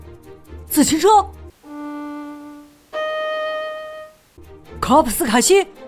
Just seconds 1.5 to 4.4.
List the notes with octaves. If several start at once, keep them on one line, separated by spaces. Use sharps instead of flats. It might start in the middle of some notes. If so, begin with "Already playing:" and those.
D4
D#5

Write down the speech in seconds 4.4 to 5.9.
卡普斯卡西？